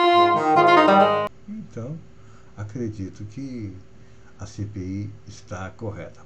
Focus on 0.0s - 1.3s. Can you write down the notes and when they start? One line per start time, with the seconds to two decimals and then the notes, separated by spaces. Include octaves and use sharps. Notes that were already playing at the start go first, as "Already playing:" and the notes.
Already playing: F4
0.13 G#2
0.34 D#3
0.55 G#2 F4
0.65 F4
0.75 D#3 D#4
0.86 G3
0.96 G#2 G#3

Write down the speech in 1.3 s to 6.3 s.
Então, acredito que a CPI está correta.